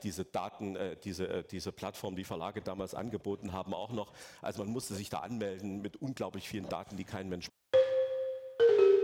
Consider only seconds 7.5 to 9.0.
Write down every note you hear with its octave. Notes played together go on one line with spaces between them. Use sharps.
C5
A#4
G#4
G4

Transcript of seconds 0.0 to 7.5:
diese Daten, äh, diese, äh, diese Plattform, die Verlage damals angeboten haben, auch noch. Also man musste sich da anmelden mit unglaublich vielen Daten, die kein Mensch